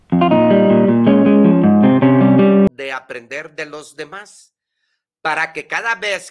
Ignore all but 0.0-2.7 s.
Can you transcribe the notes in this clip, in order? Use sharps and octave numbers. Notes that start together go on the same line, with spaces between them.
F2
F4
A#2 D#4
G3
A#2
A#2
G#3 C#4
G#3
F3
G#2
C3 C4
C3 C#4
G3
G3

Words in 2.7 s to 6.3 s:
de aprender de los demás para que cada vez